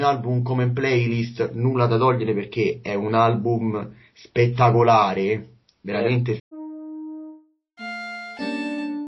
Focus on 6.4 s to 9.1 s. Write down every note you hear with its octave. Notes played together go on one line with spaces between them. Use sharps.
D#4
A3 F5
G3 A#3 C#4 D4 A5